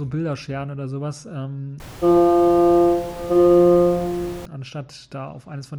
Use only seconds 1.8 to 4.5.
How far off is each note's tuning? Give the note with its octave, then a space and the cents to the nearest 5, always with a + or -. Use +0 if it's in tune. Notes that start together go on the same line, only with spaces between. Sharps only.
F3 -20
F3 +5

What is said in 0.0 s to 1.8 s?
Bilderscheren oder sowas, ähm,